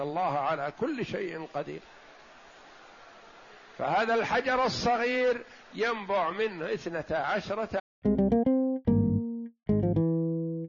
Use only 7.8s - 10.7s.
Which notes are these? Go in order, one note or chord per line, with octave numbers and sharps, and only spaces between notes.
C2 C3 G#3
G3
A#3
C4
G#1 G2 A#3
G#1 G#2 G#3
F3
E3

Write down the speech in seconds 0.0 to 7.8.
الله على كل شيء قدير. فهذا الحجر الصغير ينبع منه اثنتا عشرة